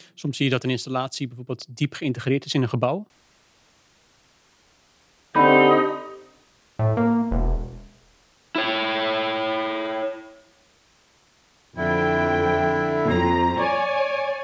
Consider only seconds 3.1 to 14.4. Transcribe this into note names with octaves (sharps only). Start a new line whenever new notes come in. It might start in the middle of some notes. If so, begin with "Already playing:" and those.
D3 C4 D#4 G4 B5
A2
A#3
E1
E4 C#5
F2 D3 E4 G5
F2 A#5
C#5 D5 G#5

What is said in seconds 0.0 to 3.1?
Soms zie je dat een installatie bijvoorbeeld diep geïntegreerd is in een gebouw.